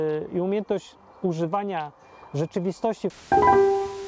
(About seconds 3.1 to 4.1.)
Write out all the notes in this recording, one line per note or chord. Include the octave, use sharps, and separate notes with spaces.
G5
G#4
B5
G5
G4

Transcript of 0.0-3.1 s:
i umiejętność używania rzeczywistości,